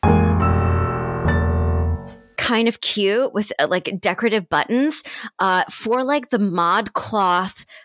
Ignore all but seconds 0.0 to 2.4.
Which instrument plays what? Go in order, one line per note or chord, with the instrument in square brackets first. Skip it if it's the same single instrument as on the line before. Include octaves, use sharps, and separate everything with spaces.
[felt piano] A1 G#3 [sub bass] F2 [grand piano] A#3 G#5
[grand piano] E1 E6
[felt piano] F#1 A6 [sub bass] E2